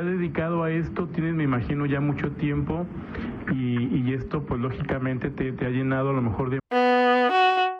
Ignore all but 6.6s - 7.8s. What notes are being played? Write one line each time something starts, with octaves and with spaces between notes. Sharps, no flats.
B3
F#4